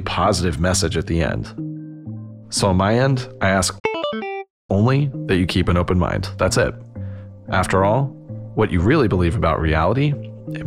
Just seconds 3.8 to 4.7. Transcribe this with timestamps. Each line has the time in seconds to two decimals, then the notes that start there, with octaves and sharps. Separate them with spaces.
3.85 A4
3.94 E4
4.04 D5
4.13 A3
4.22 G4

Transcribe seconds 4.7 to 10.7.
only that you keep an open mind. That's it. After all, what you really believe about reality, it